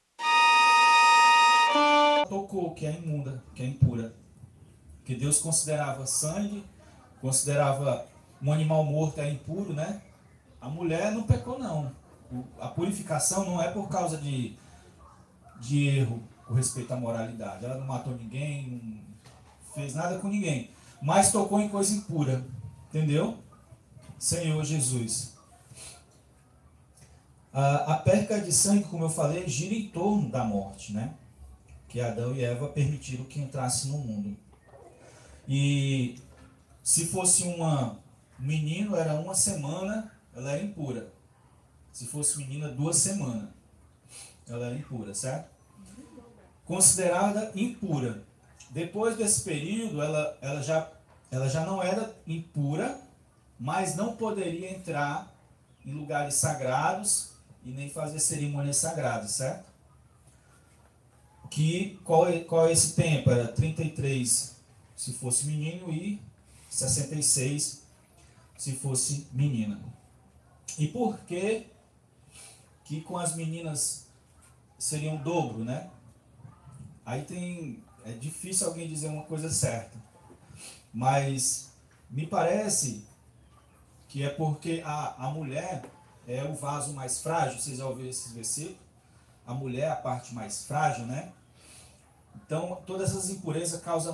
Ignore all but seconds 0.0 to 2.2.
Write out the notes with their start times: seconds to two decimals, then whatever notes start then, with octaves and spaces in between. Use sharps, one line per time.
0.22 A#5 D#6
1.69 D4 D5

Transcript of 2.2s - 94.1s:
tocou, que é imunda, que é impura. Que Deus considerava sangue, considerava um animal morto é impuro, né? A mulher não pecou não. A purificação não é por causa de, de erro com respeito à moralidade. Ela não matou ninguém, não fez nada com ninguém. Mas tocou em coisa impura. Entendeu? Senhor Jesus. A, perca de sangue, como eu falei, gira em torno da morte, né? Que Adão e Eva permitiram que entrasse no mundo. E se fosse uma menino, era uma semana, ela era impura. Se fosse menina, duas semanas. Ela era impura, certo? Considerada impura. Depois desse período, ela, ela, já, ela já não era impura, mas não poderia entrar em lugares sagrados e nem fazer cerimônias sagradas, certo? Que, qual, é, qual é esse tempo? Era 33 se fosse menino e 66 se fosse menina. E por que que com as meninas seria o dobro, né? Aí tem é difícil alguém dizer uma coisa certa. Mas me parece que é porque a, a mulher é o vaso mais frágil, vocês já ouviram esses versículos? A mulher é a parte mais frágil, né? Então, todas essas impurezas causam